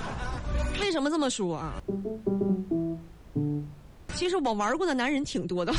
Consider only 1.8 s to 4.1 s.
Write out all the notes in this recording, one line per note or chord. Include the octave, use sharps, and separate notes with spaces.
G3
A3
G3
G3
F#3
E3
D3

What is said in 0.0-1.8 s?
嗯为什么这么说啊？